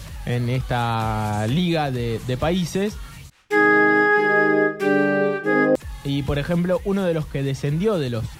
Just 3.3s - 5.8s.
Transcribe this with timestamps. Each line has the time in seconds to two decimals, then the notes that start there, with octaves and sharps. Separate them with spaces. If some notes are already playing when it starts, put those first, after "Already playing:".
3.51 C3 D#3 G#3 D#4 G#4
4.15 D#3 G#3 D#4 G4
4.80 D3 G3 D4 G4 G#4
5.43 D#3 G#3 C4 G#4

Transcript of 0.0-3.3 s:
en esta liga de países.